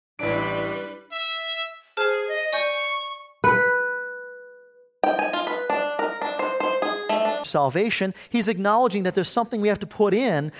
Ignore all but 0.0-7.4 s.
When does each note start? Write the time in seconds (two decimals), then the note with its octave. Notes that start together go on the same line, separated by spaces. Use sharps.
0.19 A1 G3 D4 E4 B4 D5 D7
1.12 E5
1.97 G#4 C5 A5 F6
2.29 D#5
2.53 D5 G#5 C#6 G6
3.44 B4
5.04 G5
5.19 G#5
5.33 F4
5.47 B4
5.70 D4
5.99 A#4
6.22 D4
6.39 C5
6.60 C5
6.82 G#4
7.09 A3
7.25 D4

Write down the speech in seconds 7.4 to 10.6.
salvation. He's acknowledging that there's something we have to put in.